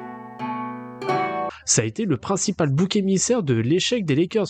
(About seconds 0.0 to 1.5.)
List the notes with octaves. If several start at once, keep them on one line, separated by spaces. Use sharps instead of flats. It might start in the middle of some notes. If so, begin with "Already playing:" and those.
Already playing: B2 A3 F#4
B2 A3
G4
A2 E3 G3 F#4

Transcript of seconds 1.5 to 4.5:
Ça a été le principal bouc émissaire de l'échec des Lakers.